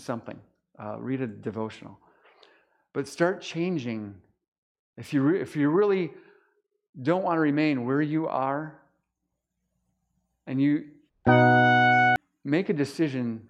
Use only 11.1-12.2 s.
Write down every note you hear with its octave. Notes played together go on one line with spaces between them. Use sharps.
B2 B3 D#4 F#5